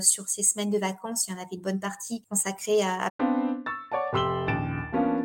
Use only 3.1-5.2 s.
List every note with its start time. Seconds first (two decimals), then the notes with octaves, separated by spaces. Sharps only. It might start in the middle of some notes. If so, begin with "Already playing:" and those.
3.19 B3 C4 D4 C5 F5
3.66 C#6 E6 A6
3.92 C#5 D5 F#5 A5
4.13 F1 G4 C6 E6 F#7 G7
4.48 A#1 D#2 C#3 A6 D7 E7
4.92 F3 A#3 B3 C#4 D4 F4